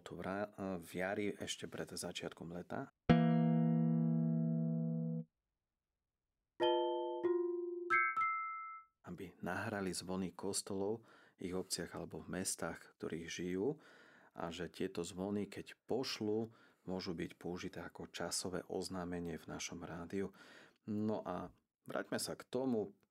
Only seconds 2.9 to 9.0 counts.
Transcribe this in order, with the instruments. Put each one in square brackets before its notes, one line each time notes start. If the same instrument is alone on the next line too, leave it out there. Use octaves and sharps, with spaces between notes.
[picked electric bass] E3 A#3
[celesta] F4 B4 D#5 A5 G7
F4 F#4
E6 G6 G#6 C7 C#7
E6 C7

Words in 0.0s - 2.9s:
to v, rá, v jari ešte pred začiatkom leta,